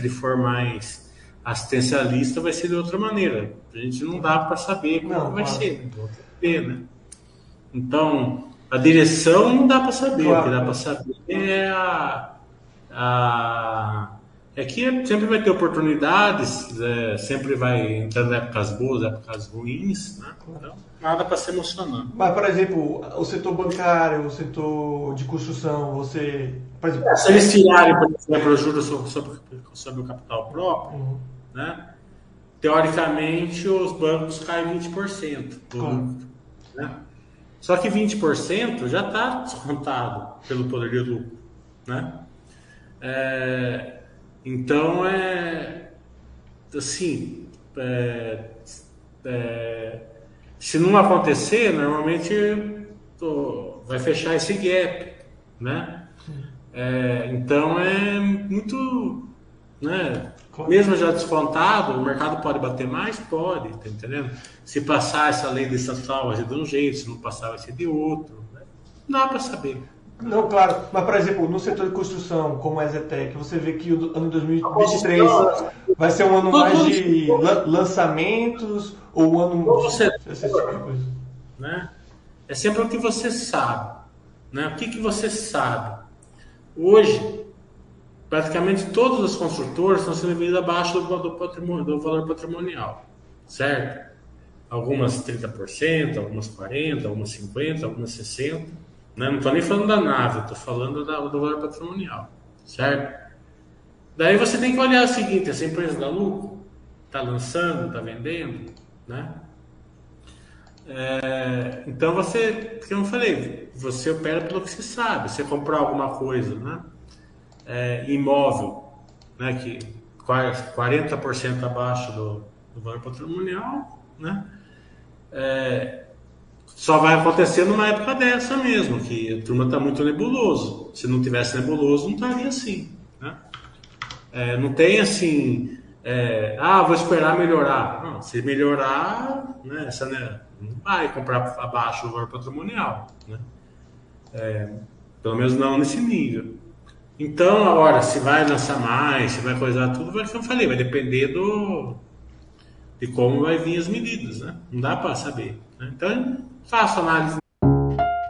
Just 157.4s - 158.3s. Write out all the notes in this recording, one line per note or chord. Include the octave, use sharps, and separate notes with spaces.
C#2
F5